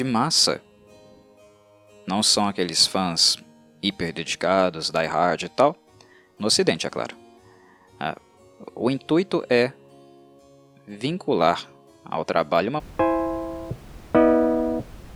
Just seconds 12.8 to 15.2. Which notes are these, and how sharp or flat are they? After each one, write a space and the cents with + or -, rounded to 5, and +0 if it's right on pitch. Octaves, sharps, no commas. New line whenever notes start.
E4 +0 C5 +0 G#5 +0
B3 -20 E4 -45 D5 +45